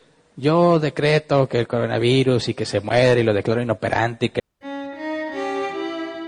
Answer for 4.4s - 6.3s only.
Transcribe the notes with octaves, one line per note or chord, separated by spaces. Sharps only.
C#4
D#4
C#4 G4
E4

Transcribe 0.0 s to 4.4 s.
Yo decreto que el coronavirus y que se muere y lo declaro inoperante y que